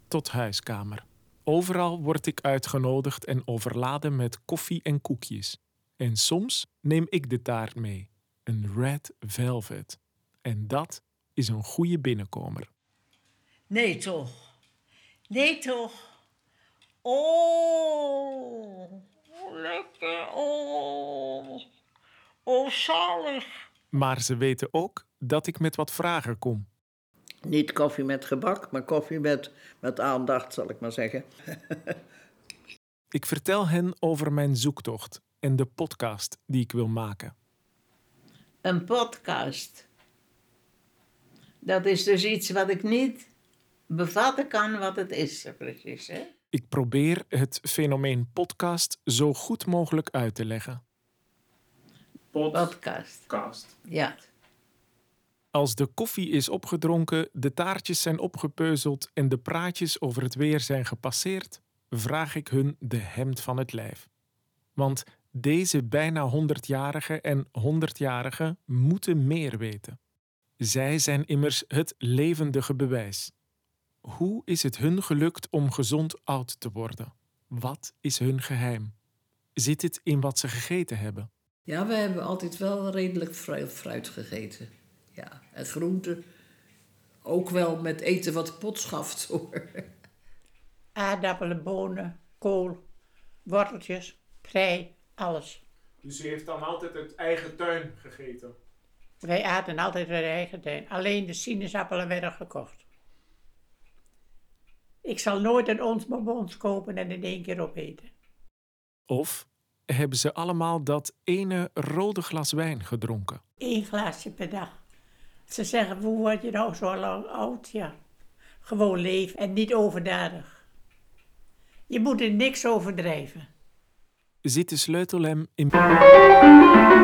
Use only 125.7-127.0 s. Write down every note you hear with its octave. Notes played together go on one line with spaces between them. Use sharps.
F3
E3
C#5
G4
G5
D4
F4
A3
F#4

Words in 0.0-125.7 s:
tot huiskamer. Overal word ik uitgenodigd en overladen met koffie en koekjes. En soms neem ik de taart mee. Een red velvet. En dat is een goede binnenkomer. Nee toch. Nee toch. Oh, lekker. Oh, oh zalig. Maar ze weten ook dat ik met wat vragen kom. Niet koffie met gebak, maar koffie met, met aandacht, zal ik maar zeggen. Ik vertel hen over mijn zoektocht en de podcast die ik wil maken. Een podcast. Dat is dus iets wat ik niet bevatten kan wat het is, precies. Hè? Ik probeer het fenomeen podcast zo goed mogelijk uit te leggen. Podcast. Podcast. Ja. Als de koffie is opgedronken, de taartjes zijn opgepeuzeld en de praatjes over het weer zijn gepasseerd, vraag ik hun de hemd van het lijf. Want deze bijna 100-jarige en 100-jarige moeten meer weten. Zij zijn immers het levendige bewijs. Hoe is het hun gelukt om gezond oud te worden? Wat is hun geheim? Zit het in wat ze gegeten hebben? Ja, we hebben altijd wel redelijk fruit, fruit gegeten. Ja, en groenten. Ook wel met eten wat pot schaft hoor. Aardappelen, bonen, kool, worteltjes, prei, alles. Dus u heeft dan altijd het eigen tuin gegeten? Wij aten altijd uit eigen tuin. Alleen de sinaasappelen werden gekocht. Ik zal nooit een ons bonbons kopen en in één keer opeten. Of hebben ze allemaal dat ene rode glas wijn gedronken? Eén glaasje per dag. Ze zeggen, hoe word je nou zo lang oud? Ja, gewoon leven en niet overdadig. Je moet er niks overdrijven. Zit de sleutelem in